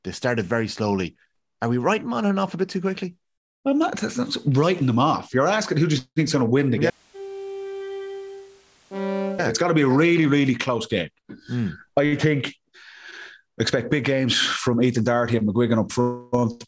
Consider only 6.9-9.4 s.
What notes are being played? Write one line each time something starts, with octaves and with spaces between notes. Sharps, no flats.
G4
G3 C#4